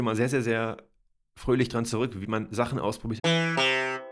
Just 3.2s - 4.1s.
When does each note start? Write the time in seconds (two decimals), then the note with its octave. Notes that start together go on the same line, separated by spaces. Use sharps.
3.24 E3
3.57 C3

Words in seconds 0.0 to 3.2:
immer sehr, sehr, sehr fröhlich dran zurück, wie man Sachen ausprobiert